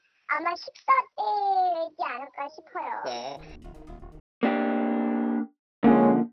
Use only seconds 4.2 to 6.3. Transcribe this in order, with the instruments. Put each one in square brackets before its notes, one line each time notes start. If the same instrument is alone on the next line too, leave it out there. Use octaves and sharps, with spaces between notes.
[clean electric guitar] A#3 D4 G4
[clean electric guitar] D3 F3 [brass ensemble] G#3 C#4 [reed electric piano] A#3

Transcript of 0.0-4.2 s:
아마 식사 때지 않을까 싶어요.